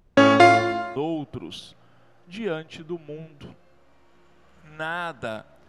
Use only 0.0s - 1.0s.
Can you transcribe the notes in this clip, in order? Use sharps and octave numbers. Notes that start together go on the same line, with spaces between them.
A2 C#4 C#5
A2 F4 F5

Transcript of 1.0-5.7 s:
outros diante do mundo, nada